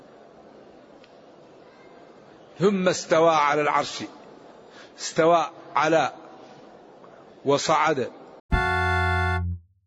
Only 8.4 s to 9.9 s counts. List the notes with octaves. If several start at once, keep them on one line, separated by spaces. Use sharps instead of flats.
F2 F#4 F5 A5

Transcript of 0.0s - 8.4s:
ثم استوى على العرش. استوى على وصعد.